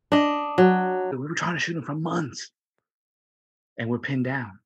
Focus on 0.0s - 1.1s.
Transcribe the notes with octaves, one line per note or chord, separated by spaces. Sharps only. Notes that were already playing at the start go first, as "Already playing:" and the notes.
D4 D#5
F#3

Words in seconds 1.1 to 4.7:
we were trying to shoot him for months. And we're pinned down.